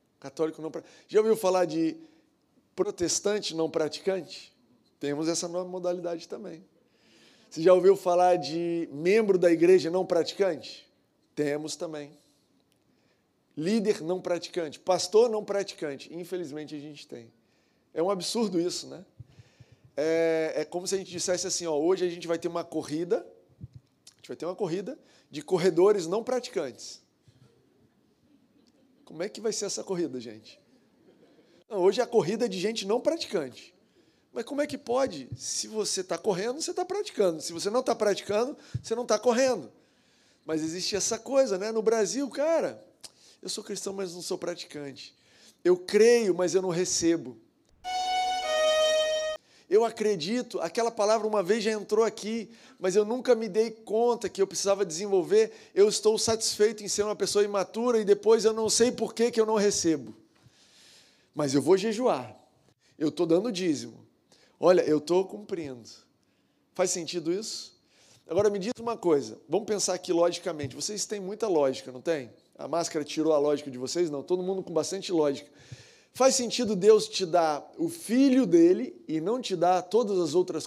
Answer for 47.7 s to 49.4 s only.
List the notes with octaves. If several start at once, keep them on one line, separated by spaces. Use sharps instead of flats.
F#5
D#5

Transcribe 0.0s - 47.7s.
Católico não praticante. Já ouviu falar de protestante não praticante? Temos essa nova modalidade também. Você já ouviu falar de membro da igreja não praticante? Temos também. Líder não praticante, pastor não praticante. Infelizmente a gente tem. É um absurdo isso, né? É, é como se a gente dissesse assim: ó, hoje a gente vai ter uma corrida, a gente vai ter uma corrida de corredores não praticantes. Como é que vai ser essa corrida, gente? Não, hoje é a corrida de gente não praticante. Mas como é que pode? Se você está correndo, você está praticando. Se você não está praticando, você não está correndo. Mas existe essa coisa, né? No Brasil, cara, eu sou cristão, mas não sou praticante. Eu creio, mas eu não recebo.